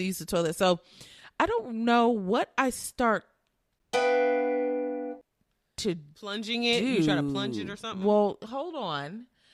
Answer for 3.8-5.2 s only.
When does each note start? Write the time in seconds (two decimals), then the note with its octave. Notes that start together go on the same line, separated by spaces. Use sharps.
3.93 B3 D4 B4 E5 F5 G5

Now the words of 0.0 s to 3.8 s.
use the toilet. So I don't know what I start